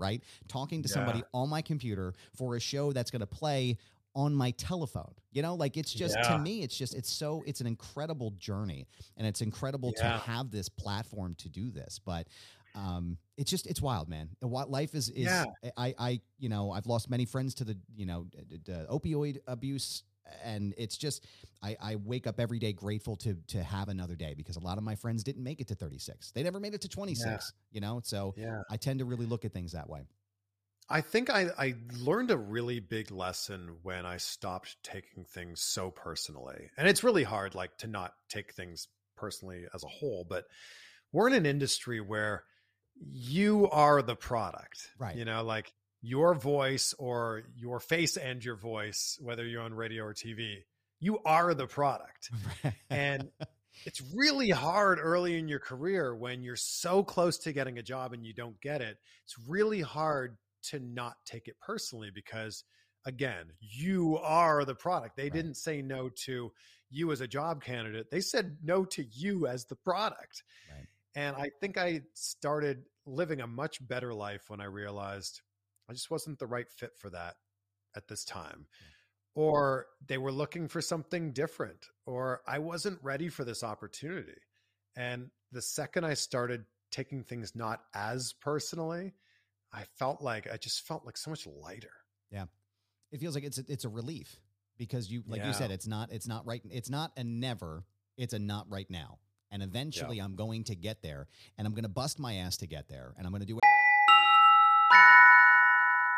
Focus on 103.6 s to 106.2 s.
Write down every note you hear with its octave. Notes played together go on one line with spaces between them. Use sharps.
G#5 B6
E6 F7
B5 F#6 A6 A#6 C#7